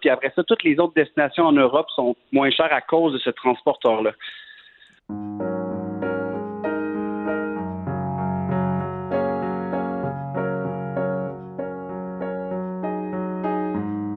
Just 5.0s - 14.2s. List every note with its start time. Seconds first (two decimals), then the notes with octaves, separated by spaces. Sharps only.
5.09 G#2
5.40 F#3 C#4 A#4 C#5
5.71 G#2
6.02 F#3 C#4 A#4 C#5
6.33 G#3
6.64 D#4 A#4 D#5
6.95 G#3
7.25 D#4 A#4 D#5
7.56 F#2
7.87 C#3 F#3
8.18 F#2
8.49 C#3 F#3
8.80 F#3
9.11 A#3 C#4 G#4 C#5
9.42 F#3
9.73 A#3 C#4 G#4 C#5
10.03 C#3
10.34 F#3 C#4 A#4 C#5
10.65 C#3
10.96 F#3 C#4 A#4 C#5
11.27 F#3
11.58 C#4 A#4 C#5
11.89 F#3
12.20 C#4 A#4 C#5
12.51 F#3
12.82 D#4 G#4 D#5
13.13 F#3
13.43 D#4 G#4 D#5
13.74 G#2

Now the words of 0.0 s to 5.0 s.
Puis après ça, toutes les autres destinations en Europe sont moins chères à cause de ce transporteur-là.